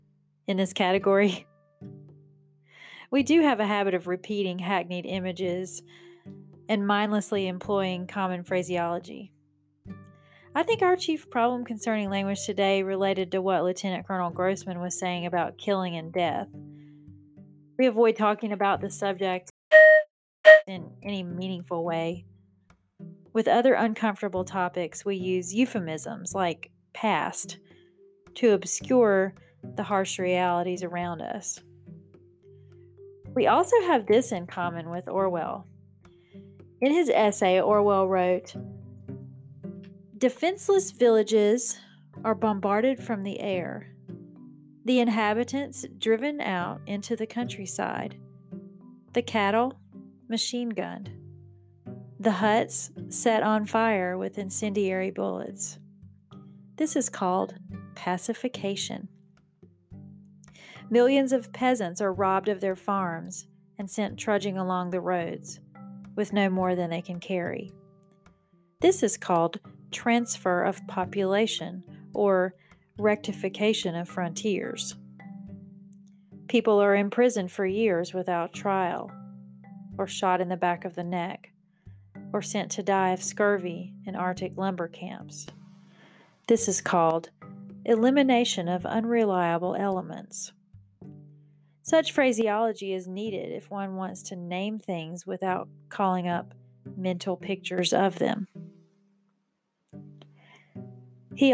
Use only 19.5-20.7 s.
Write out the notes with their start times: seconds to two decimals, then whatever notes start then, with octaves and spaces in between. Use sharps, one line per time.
19.72 D#5
20.45 D#5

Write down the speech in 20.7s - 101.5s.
in any meaningful way with other uncomfortable topics, we use euphemisms like past to obscure the harsh realities around us. We also have this in common with Orwell. In his essay, Orwell wrote Defenseless villages are bombarded from the air, the inhabitants driven out into the countryside, the cattle machine gunned the huts set on fire with incendiary bullets. This is called pacification. Millions of peasants are robbed of their farms and sent trudging along the roads with no more than they can carry. This is called transfer of population or rectification of frontiers. People are imprisoned for years without trial or shot in the back of the neck or sent to die of scurvy in Arctic lumber camps. This is called elimination of unreliable elements. Such phraseology is needed if one wants to name things without calling up mental pictures of them. He